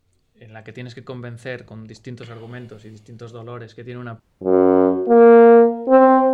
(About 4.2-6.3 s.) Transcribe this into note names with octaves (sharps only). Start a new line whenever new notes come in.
F#2
A#3
C4